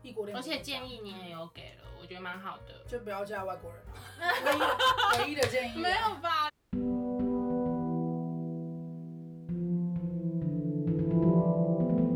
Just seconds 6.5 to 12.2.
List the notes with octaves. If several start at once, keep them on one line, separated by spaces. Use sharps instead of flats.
G3 B3
G3 B3
E3
E3
F3
E3
D3
E3
E3
F3
G3
B3
A3
G3 B3